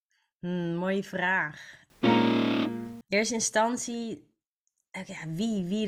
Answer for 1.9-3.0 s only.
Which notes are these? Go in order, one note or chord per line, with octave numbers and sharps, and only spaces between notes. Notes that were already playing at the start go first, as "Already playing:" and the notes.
A#2 G#3 A#3 C#4 D#4 A#5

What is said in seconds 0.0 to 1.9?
hmm, mooie vraag.